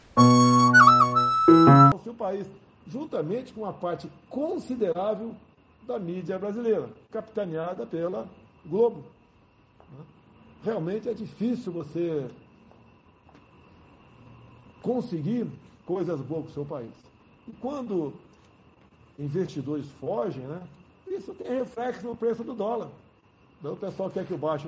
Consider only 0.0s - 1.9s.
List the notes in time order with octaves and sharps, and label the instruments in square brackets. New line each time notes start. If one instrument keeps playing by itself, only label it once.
[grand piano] B2 [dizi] C#6
[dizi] F#6
C#6
E6
C#6
E6
[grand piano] E3
C#3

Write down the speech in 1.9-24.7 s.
o seu país juntamente com uma parte considerável da mídia brasileira, capitaneada pela Globo. Realmente é difícil você conseguir coisas boas para o seu país. E quando investidores fogem, né, isso tem reflexo no preço do dólar. Então o pessoal quer que eu baixe